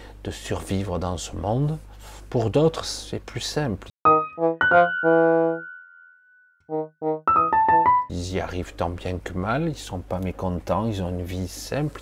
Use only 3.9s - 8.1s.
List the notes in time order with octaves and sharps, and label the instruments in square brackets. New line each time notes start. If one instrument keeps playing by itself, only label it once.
[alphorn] D#3 [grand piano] D#6
[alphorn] E3
[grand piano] F#6
[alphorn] F3 [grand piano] F6
[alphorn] E3
D#3
D#3
[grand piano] E6
[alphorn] E3 [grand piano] D#6
[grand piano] A5
[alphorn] E3 [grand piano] A5
[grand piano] B5